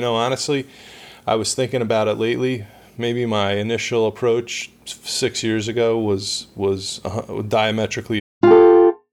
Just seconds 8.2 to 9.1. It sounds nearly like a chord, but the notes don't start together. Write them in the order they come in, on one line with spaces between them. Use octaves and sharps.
F4 G4 A4